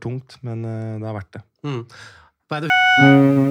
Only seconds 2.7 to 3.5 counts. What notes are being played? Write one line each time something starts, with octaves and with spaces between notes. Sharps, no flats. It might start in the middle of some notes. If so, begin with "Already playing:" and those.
Already playing: F#5
C#3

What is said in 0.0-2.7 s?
tungt, men uh, det er verdt det. Mm. Veide